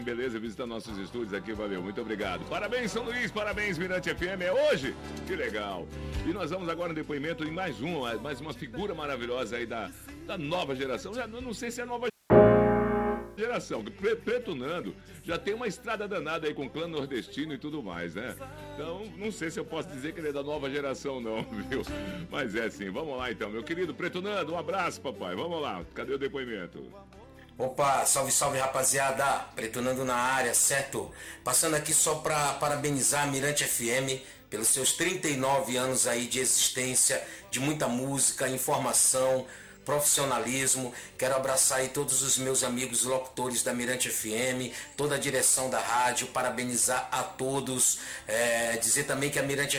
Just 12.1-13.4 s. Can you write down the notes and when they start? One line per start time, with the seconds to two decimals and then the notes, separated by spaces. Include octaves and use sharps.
12.30 A#1 A#2 G#3 C4 F4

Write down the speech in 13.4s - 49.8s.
geração, Preto Nando já tem uma estrada danada aí com o clã nordestino e tudo mais, né? Então, não sei se eu posso dizer que ele é da nova geração, não, viu? Mas é sim, vamos lá então, meu querido Preto Nando, um abraço, papai. Vamos lá, cadê o depoimento? Opa, salve, salve rapaziada, Pretonando na área, certo? Passando aqui só para parabenizar a Mirante FM pelos seus 39 anos aí de existência, de muita música, informação, profissionalismo. Quero abraçar aí todos os meus amigos locutores da Mirante FM, toda a direção da rádio, parabenizar a todos. É, dizer também que a Mirante